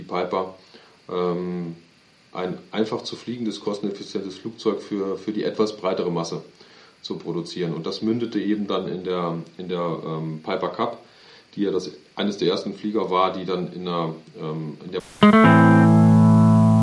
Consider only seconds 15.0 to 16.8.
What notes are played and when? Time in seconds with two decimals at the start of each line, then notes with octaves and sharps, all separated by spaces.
15.23 G#3
15.33 A3
15.44 A2 E3 C4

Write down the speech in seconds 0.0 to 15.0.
Piper, ähm, ein einfach zu fliegendes, kosteneffizientes Flugzeug für, für die etwas breitere Masse zu produzieren. Und das mündete eben dann in der, in der ähm, Piper Cup, die ja das, eines der ersten Flieger war, die dann in der, ähm, in der